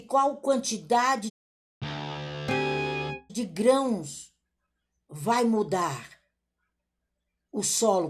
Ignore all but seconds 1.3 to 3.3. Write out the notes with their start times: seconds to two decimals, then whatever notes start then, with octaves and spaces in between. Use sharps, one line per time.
1.82 D2
2.48 C4 G4 G#5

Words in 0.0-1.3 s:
qual quantidade